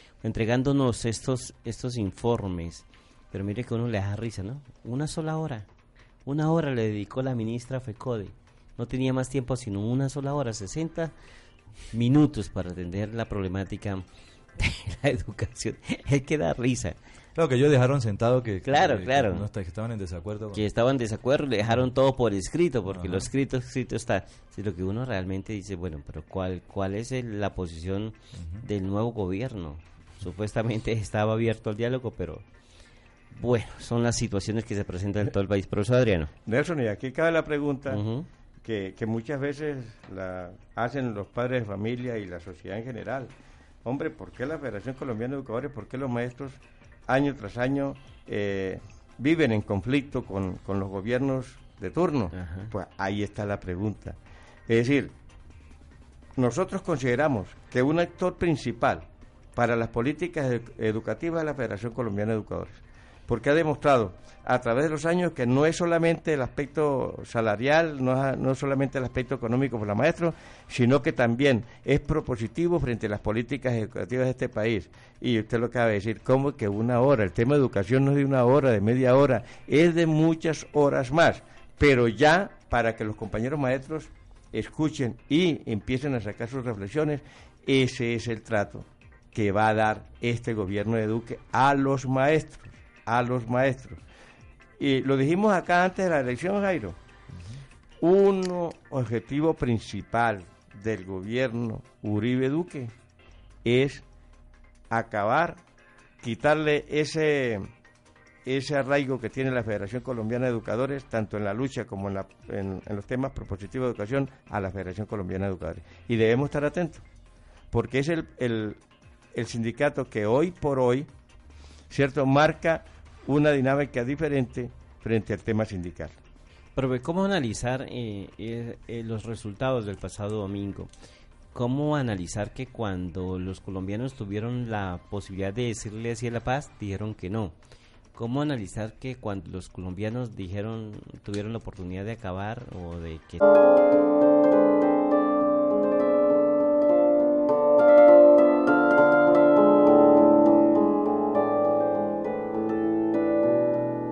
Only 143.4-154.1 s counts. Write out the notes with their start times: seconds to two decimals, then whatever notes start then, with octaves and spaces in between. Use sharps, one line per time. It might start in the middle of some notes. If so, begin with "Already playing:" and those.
Already playing: D3 G#3 F5
143.55 G#5
143.62 C4
143.77 F5
143.92 D3
144.21 D3 C5
144.44 C5
144.51 G#3 B4
144.82 C4 C5
145.11 D3 D5
145.41 D3
145.70 G#3
145.83 C5
145.92 D5
146.00 B3 E5
146.30 D3
146.60 D3
146.82 E5
146.89 F3 F5
147.20 B3
147.49 D3
147.78 D3 F5
147.88 E5
147.98 F5
148.08 F3 E5
148.38 B3 E5
148.67 D3 F5
148.91 F5
148.98 D3
149.12 F5
149.27 F3
149.35 E5
149.56 G#3
149.87 A2
150.17 A2
150.46 E3
150.75 G#3
151.05 A2
151.35 A2 D5
151.65 E3
151.80 C5
151.95 G#3
152.24 A2 B4
152.54 A2
152.69 A4
152.83 E3
153.14 D4 B4
153.43 B2
153.74 B2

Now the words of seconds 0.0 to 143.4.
entregándonos estos, estos informes. Pero mire que uno le da risa, ¿no? Una sola hora, una hora le dedicó la ministra FECODE no tenía más tiempo sino una sola hora, 60 minutos para atender la problemática de la educación. Es que da risa. Claro que ellos dejaron sentado que, claro, claro. Que, estaban en desacuerdo. Que estaban en desacuerdo, le dejaron todo por escrito, porque lo escrito, escrito está. Si lo que uno realmente dice, bueno, pero ¿cuál, cuál es la posición del nuevo gobierno? Supuestamente estaba abierto al diálogo, pero bueno, son las situaciones que se presentan en todo el país. Profesor Adriano. Nelson, y aquí cabe la pregunta, que, muchas veces la hacen los padres de familia y la sociedad en general. Hombre, ¿por qué la Federación Colombiana de Educadores, por qué los maestros año tras año eh, viven en conflicto con, los gobiernos de turno? Pues ahí está la pregunta. Es decir, nosotros consideramos que un actor principal para las políticas educativas es la Federación Colombiana de Educadores porque ha demostrado a través de los años que no es solamente el aspecto salarial, no es, no solamente el aspecto económico para los maestros, sino que también es propositivo frente a las políticas educativas de este país. Y usted lo acaba de decir, ¿cómo que una hora? El tema de educación no es de una hora, de media hora, es de muchas horas más, pero ya para que los compañeros maestros escuchen y empiecen a sacar sus reflexiones, ese es el trato que va a dar este gobierno de Duque a los maestros, a los maestros. Y lo dijimos acá antes de la elección, Jairo. Un objetivo principal del gobierno Uribe Duque es acabar, quitarle ese, ese arraigo que tiene la Federación Colombiana de Educadores, tanto en la lucha como en, la, en, los temas propositivos de educación, a la Federación Colombiana de Educadores. Y debemos estar atentos, porque es el, el, el sindicato que hoy por hoy, ¿cierto?, marca una dinámica diferente frente al tema sindical. Pero ¿cómo analizar eh, eh, eh, los resultados del pasado domingo? ¿Cómo analizar que cuando los colombianos tuvieron la posibilidad de decirle así a la paz, dijeron que no? ¿Cómo analizar que cuando los colombianos dijeron, tuvieron la oportunidad de acabar o de que